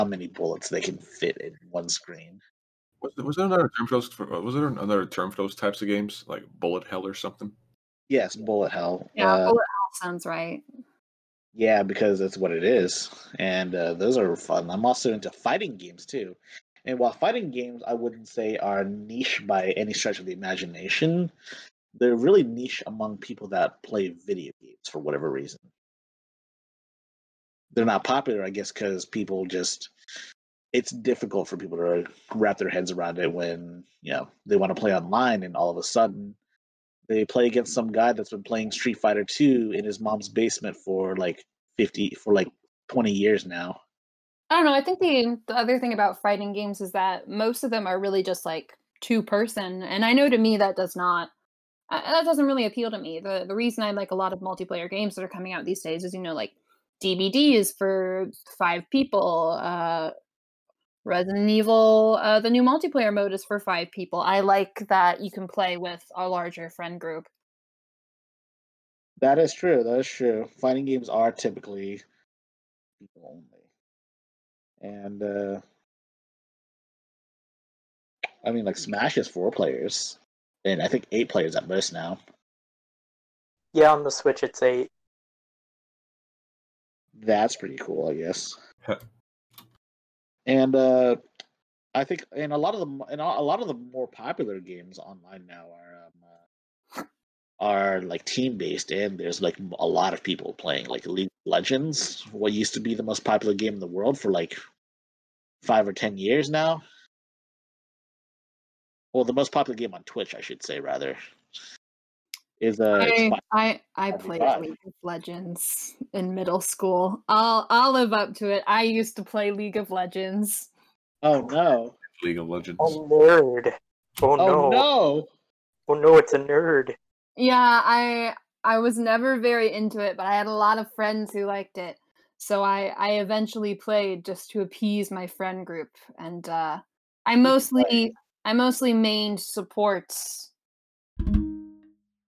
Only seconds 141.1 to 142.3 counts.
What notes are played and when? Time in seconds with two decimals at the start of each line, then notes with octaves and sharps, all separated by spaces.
141.19 E4
141.27 G#3
141.34 D#4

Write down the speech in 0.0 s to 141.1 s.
many bullets they can fit in one screen. Was, there- was there another term for those? Was there another term for those types of games, like bullet hell or something? Yes, bullet hell. Yeah, Uh, bullet sounds right. Yeah, because that's what it is, and uh, those are fun. I'm also into fighting games too, and while fighting games I wouldn't say are niche by any stretch of the imagination, they're really niche among people that play video games for whatever reason. They're not popular, I guess, because people just it's difficult for people to wrap their heads around it when you know they want to play online and all of a sudden they play against some guy that's been playing Street Fighter 2 in his mom's basement for like 50 for like 20 years now. I don't know. I think the the other thing about fighting games is that most of them are really just like two person, and I know to me that does not uh, that doesn't really appeal to me. the The reason I like a lot of multiplayer games that are coming out these days is you know like DBD is for five people. Uh, Resident Evil, uh, the new multiplayer mode is for five people. I like that you can play with a larger friend group. That is true. That is true. Fighting games are typically people only, and uh, I mean, like Smash is four players, and I think eight players at most now. Yeah, on the Switch it's eight. That's pretty cool, I guess and uh, I think in a lot of the in a lot of the more popular games online now are um, uh, are like team based, and there's like a lot of people playing like League of Legends, what used to be the most popular game in the world for like five or ten years now. Well, the most popular game on Twitch, I should say, rather, is uh. I I, I played League of Legends in middle school. I'll I'll live up to it. I used to play League of Legends. Oh no! League of Legends. Oh nerd! Oh, Oh no! no! Oh no! It's a nerd. Yeah, I I was never very into it, but I had a lot of friends who liked it. So I I eventually played just to appease my friend group, and uh, I mostly I mostly mained supports.